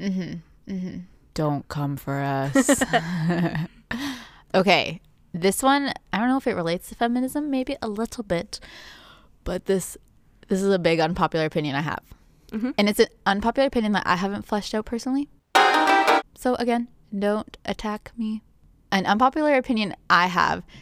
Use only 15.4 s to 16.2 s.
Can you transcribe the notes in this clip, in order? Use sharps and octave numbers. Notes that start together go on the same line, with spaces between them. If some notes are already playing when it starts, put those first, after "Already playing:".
F#3 G3 C4 G#4
D#4
E4 G4
B2 D3 A#3 E4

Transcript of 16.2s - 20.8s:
So again, don't attack me. An unpopular opinion I have